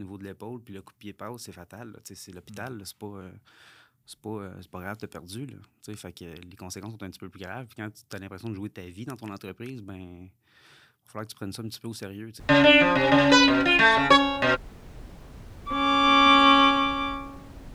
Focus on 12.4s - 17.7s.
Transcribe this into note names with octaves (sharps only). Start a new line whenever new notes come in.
C#3
D4
F3
C3
C#3
B4
B2
F4
A3
C#3
C#5
B2
C#4 D6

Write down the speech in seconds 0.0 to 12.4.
niveau de l'épaule, puis le coup de pied passe, c'est fatal. Tu sais, c'est l'hôpital, c'est pas. Euh, c'est pas, euh, pas grave, t'as perdu. Fait que les conséquences sont un petit peu plus graves. Puis quand tu as l'impression de jouer ta vie dans ton entreprise, ben il va falloir que tu prennes ça un petit peu au sérieux.